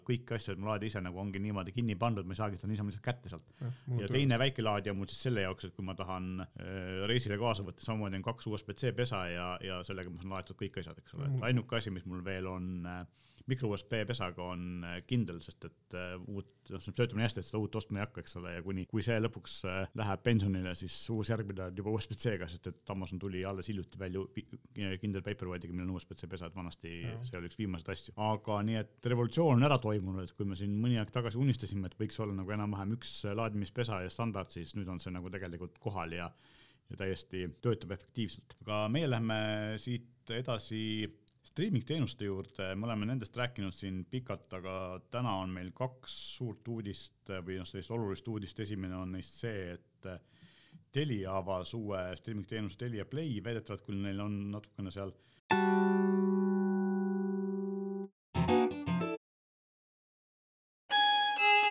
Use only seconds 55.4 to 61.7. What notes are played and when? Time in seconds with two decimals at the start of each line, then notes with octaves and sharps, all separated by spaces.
55.51 G3 F#4 A5
58.35 E2 C3 D#3 F3 C4
58.48 A#3 D4 D#4 F#4 B4 G#5
58.71 D4
58.86 C3 F3
59.00 E4 A4 D5
60.90 G#5 G#6
61.38 G#4 E6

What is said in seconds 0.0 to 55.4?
kõiki asju, et ma laed ise nagu ongi niimoodi kinni pandud, ma ei saagi seda niisama lihtsalt kätte sealt. ja teine väike laadija on mul siis selle jaoks, et kui ma tahan äh, reisile kaasa võtta, samamoodi on kaks USB-C pesa ja, ja sellega ma saan laetud kõik asjad, eks ole, et ainuke asi, mis mul veel on äh, mikro USB pesaga on kindel, sest et uut, noh, see töötab nii hästi, et seda uut ostma ei hakka, eks ole, ja kuni, kui see lõpuks läheb pensionile, siis uus järgmine on juba USB-C-ga, sest et Amazon tuli alles hiljuti välja palju kindel paperwhite'iga, millel on USB-C pesa, et vanasti ja. see oli üks viimaseid asju. aga nii, et revolutsioon on ära toimunud, et kui me siin mõni aeg tagasi unistasime, et võiks olla nagu enam-vähem üks laadimispesa ja standard, siis nüüd on see nagu tegelikult kohal ja ja täiesti töötab efektiivselt. aga meie läheme siit edasi streaming teenuste juurde, me oleme nendest rääkinud siin pikalt, aga täna on meil kaks suurt uudist või noh, sellist olulist uudist, esimene on neist see, et Telia avas uue streaming teenuse Telia Play, väidetavalt küll neil on natukene seal